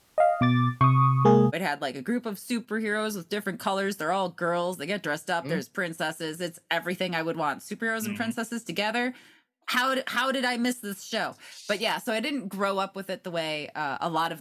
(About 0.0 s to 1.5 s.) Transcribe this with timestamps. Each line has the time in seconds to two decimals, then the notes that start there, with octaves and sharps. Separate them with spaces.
0.18 D#5 F5
0.41 B2 D6 A6
0.81 C3 C#6 D#6
1.25 G#3 A#3 G#4